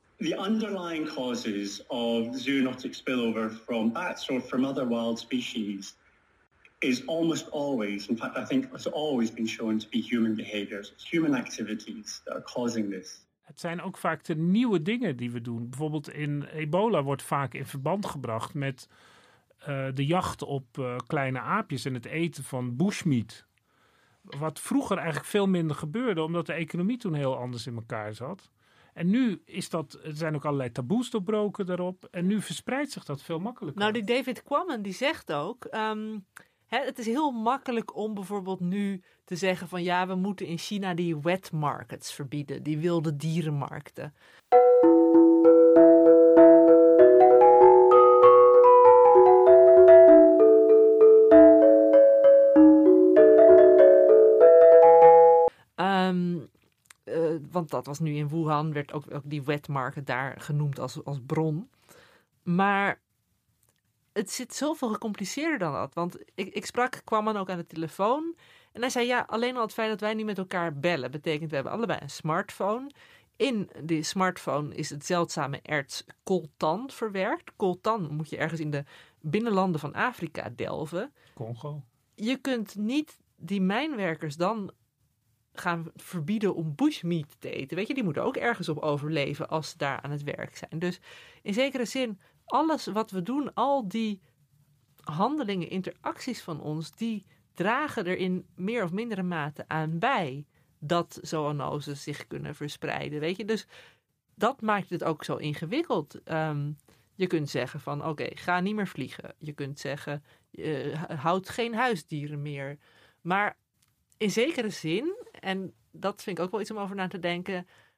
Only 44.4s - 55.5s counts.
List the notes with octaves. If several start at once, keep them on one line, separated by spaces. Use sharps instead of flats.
B4 F#5
E4
E4
B4
E4 E5
B4
E4 E5
B4
F#4 D#5
F#5
B4
G#5
F#4 A5
B4 D#6
B4 C#6
B4
B5
B4 A5
G#5
F#4
F#5
F#4 E5
E5
F#4
E5
D#4 E5
A4
A4
A4
D#4 E5
C#5
C#5
C#5
D#4
F#4
A4 D#5
E5
F#4
D#5
C#5 D#5
A4
B4 E5
E5
B4
G#5
B4 G#5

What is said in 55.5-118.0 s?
Um, uh, want dat was nu in Wuhan, werd ook, ook die wet market daar genoemd als, als bron. Maar het zit zoveel gecompliceerder dan dat. Want ik, ik sprak, kwam dan ook aan de telefoon. En hij zei, ja, alleen al het feit dat wij niet met elkaar bellen... betekent, we hebben allebei een smartphone. In die smartphone is het zeldzame erts coltan verwerkt. Coltan moet je ergens in de binnenlanden van Afrika delven. Congo. Je kunt niet die mijnwerkers dan gaan verbieden om bushmeat te eten. Weet je, die moeten ook ergens op overleven als ze daar aan het werk zijn. Dus in zekere zin, alles wat we doen, al die handelingen, interacties van ons, die dragen er in meer of mindere mate aan bij dat zoonoses zich kunnen verspreiden. Weet je, dus dat maakt het ook zo ingewikkeld. Um, je kunt zeggen van oké, ga niet meer vliegen. Je kunt zeggen, uh, houd geen huisdieren meer. Maar in zekere zin, en dat vind ik ook wel iets om over na te denken,